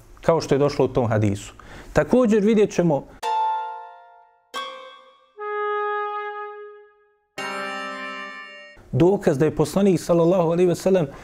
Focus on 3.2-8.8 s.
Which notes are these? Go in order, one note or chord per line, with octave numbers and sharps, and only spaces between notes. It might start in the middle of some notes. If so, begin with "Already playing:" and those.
A#4 C5 F5 A5
C5 C#6 D6
G#4
G3 G#3 C4 D5 A#6 C#7 F7